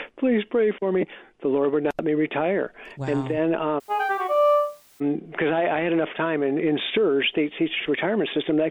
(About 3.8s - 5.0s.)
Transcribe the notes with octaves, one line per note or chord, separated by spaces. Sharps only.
G#4
G5
G4
F#4
D5